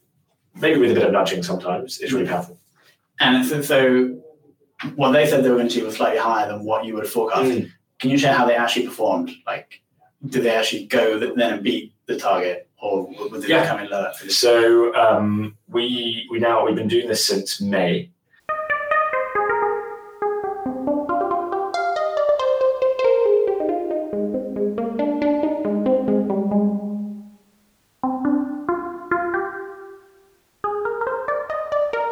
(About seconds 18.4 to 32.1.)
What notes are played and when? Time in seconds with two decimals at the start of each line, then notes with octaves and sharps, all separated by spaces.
18.49 D#5
18.70 D5
18.91 D#5
19.13 C5
19.35 G#4
19.49 A#4
19.62 G#4
20.22 G#4
20.44 G4
20.66 C4
20.87 D4
21.09 F4
21.21 G4
21.31 F4
21.52 G4
21.74 F5
21.96 D#5
22.17 D5
22.29 D5
22.39 C5
22.61 C5
22.82 C5
22.99 C5
23.04 A#4
23.25 G#4
23.47 G4
23.60 D#4
23.69 F4
23.91 D#4
24.13 G#3
24.34 C4
24.56 G#3
24.78 A#3
24.99 D4
25.22 D4
25.43 D#4
25.65 G#3
25.86 C4
26.08 G#3
26.30 G3
26.51 G#3
28.03 C4
28.25 D4
28.69 F4
29.11 F4
29.34 G4
30.64 G#4
30.85 A#4
31.01 A#4
31.07 C5
31.28 D5
31.50 D#5
31.72 D5
31.93 A#4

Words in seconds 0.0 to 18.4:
Maybe with a bit of nudging sometimes, it's really powerful. And so, so what they said they were going to achieve was slightly higher than what you would forecast. Mm. Can you share how they actually performed? Like, did they actually go then and beat the target, or it Yeah. come in lower? So um, we we now we've been doing this since May,